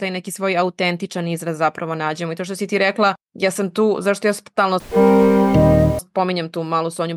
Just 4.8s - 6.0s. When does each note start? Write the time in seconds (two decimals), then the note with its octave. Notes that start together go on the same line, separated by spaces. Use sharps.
4.93 G3 C4 A#4
5.54 D#1 D#3 D#5